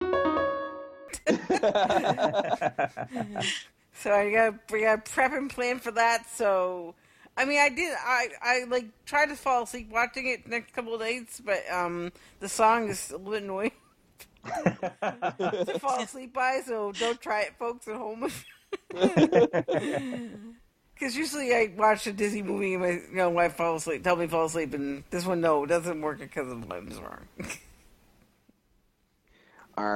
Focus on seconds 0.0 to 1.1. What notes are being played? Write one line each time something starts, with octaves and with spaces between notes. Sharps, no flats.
F#4
C#5
D#4
C#5